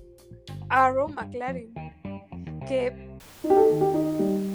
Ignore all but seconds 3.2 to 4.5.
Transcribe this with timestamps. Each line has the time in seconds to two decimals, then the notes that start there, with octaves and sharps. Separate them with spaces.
3.44 D#4
3.50 G4
3.57 A4
3.70 D#3
3.81 G4
3.94 D#4
4.19 G3